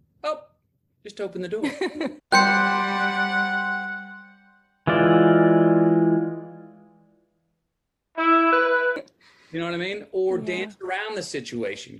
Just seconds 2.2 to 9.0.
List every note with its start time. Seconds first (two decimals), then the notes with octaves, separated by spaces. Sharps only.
2.32 G3 C5 F#5 G5 F#6 G6 C#7
4.87 E3 G#3 F4 D5
8.17 E4
8.52 B4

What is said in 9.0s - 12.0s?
you know what I mean? Or yeah. dance around the situation.